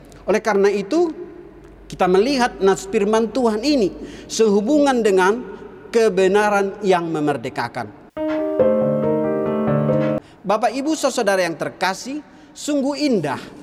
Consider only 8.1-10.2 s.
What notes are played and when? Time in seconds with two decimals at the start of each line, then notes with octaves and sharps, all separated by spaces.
8.17 D#4
8.38 G4
8.59 A3 C5
8.81 D3
9.02 D#4 A#4
9.24 G4
9.46 A3
9.67 D3
9.88 D#4 C5